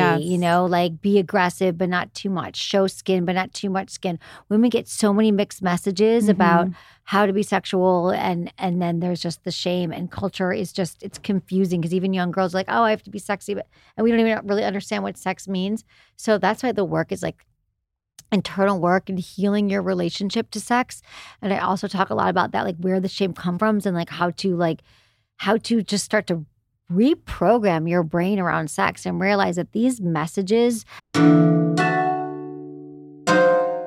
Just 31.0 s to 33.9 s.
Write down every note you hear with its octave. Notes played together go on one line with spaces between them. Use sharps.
D3 E3 A#3
F#4 E5 A5
F#3 D#4 C5 F5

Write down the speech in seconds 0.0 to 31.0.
Yes. You know, like be aggressive but not too much. Show skin but not too much skin. Women get so many mixed messages mm-hmm. about how to be sexual and and then there's just the shame and culture is just it's confusing because even young girls are like, "Oh, I have to be sexy," but and we don't even really understand what sex means. So that's why the work is like internal work and healing your relationship to sex. And I also talk a lot about that, like where the shame comes from and like how to like how to just start to reprogram your brain around sex and realize that these messages